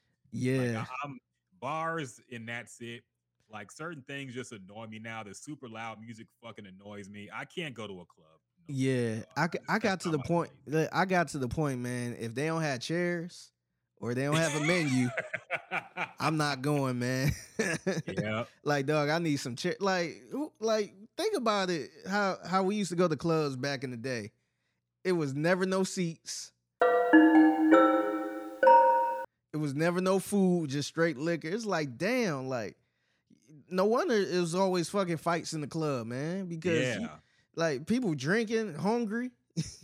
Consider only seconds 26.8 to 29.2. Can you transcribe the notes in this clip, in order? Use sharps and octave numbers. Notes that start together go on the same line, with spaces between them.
B4 F5 D6
D#4
G5
E4 G#4 C5 G5 E6
C5 A#5